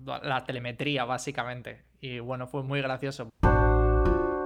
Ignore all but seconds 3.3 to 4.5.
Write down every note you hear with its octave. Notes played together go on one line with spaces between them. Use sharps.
A1 D4 F#4 C5
F4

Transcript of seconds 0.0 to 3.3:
la telemetría básicamente. Y bueno, fue muy gracioso